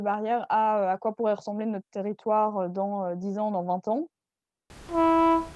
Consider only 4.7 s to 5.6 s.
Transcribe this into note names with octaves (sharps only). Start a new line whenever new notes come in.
E4